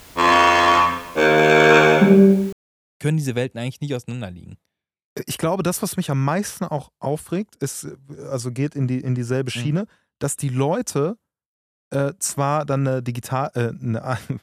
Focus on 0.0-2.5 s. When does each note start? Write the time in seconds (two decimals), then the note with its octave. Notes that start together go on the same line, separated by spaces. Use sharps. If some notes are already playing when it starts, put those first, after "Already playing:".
0.18 F2
1.16 D#2
2.01 G3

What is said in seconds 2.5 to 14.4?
können diese Welten eigentlich nicht auseinanderliegen. ich glaube, das, was mich am meisten auch aufregt, ist, also geht in, die, in dieselbe Mhm. Schiene, dass die Leute äh, zwar dann eine digital, äh, eine,